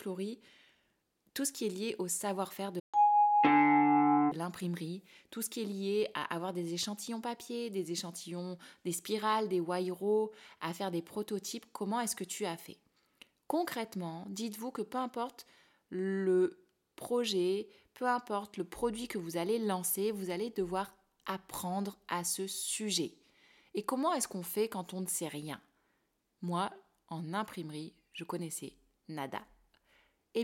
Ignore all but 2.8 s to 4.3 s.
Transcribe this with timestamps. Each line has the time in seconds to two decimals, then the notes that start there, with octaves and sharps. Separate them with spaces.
2.94 G#5
3.45 D3